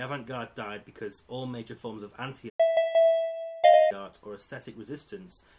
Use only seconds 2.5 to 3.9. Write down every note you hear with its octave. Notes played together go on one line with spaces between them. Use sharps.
E5
E5
E5
D#5 F5
D#5